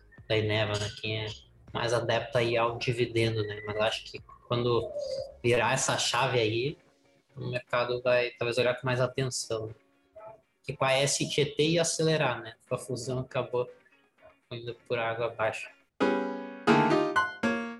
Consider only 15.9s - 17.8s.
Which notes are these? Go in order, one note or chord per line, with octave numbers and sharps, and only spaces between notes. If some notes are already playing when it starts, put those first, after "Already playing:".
G3 B3 C#4 G#4
D3 D#3 A3 A#3 E4 G#4
D#4 F4 G4
C6 F#6
A#3 C#5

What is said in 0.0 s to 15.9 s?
da Eneva, né? Quem é mais adepto aí ao dividendo, né? Mas acho que quando virar essa chave aí, o mercado vai talvez olhar com mais atenção. Que com a STT ia acelerar, né? A fusão acabou indo por água abaixo.